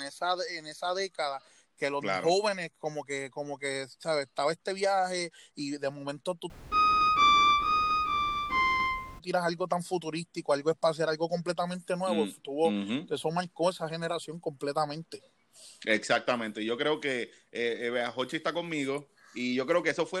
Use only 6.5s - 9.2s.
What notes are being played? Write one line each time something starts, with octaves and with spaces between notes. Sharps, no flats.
D#6
D6
D#6
D6
C6